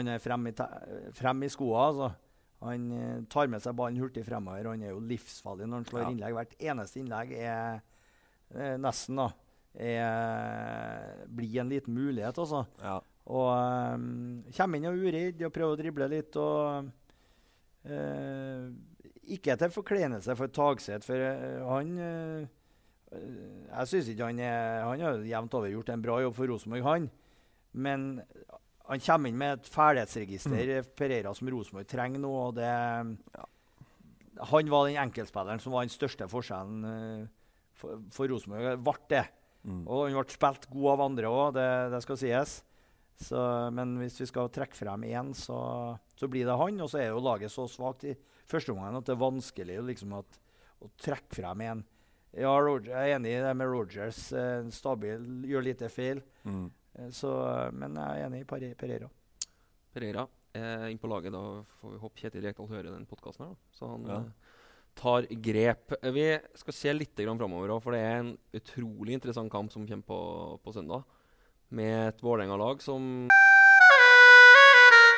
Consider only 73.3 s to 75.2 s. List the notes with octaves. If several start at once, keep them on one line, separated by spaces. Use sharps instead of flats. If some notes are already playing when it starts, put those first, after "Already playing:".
Already playing: G5
F#5
C#5
B4
C#5
B4
A#4